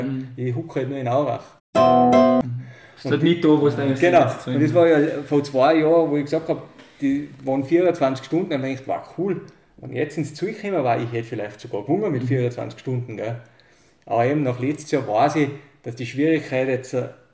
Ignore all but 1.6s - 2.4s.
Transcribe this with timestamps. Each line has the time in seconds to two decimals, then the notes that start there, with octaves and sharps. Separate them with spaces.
1.75 E2 B2 B3 C5 E5
2.12 B2 B3 C5 E5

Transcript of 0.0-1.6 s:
Mhm. Ich hucke halt nur in Aurach.